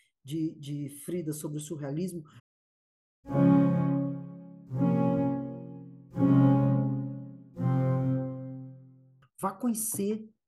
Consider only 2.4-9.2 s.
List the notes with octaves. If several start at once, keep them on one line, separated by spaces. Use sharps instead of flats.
C#3 F3 G#3 C#4
C3 F3 A#3 C#4
C3 F3 G#3 C#4
C3 F3 C4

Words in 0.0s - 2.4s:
de, de Frida sobre o surrealismo,